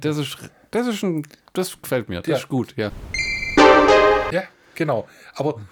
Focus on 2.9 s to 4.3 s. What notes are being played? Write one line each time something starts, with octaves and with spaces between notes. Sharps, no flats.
C7 D7
D4 D#4 G4 A4 C5 D5
G#4 C5 D#5